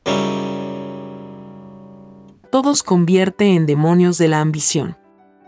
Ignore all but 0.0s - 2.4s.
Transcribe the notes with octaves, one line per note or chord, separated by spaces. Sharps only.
F#2 C#3 G3 C#4 D#4 E4